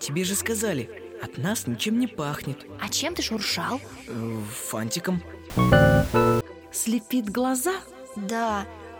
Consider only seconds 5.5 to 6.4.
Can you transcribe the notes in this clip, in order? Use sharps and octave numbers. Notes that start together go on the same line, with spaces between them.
B1 C#6
A1 D2 C4 D5 F#6
A#2 A4 B4 E6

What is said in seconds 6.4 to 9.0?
Слепит глаза? Да,